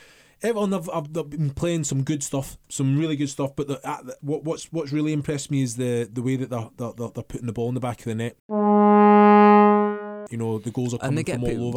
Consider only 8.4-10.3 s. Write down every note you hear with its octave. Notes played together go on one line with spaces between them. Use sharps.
G#3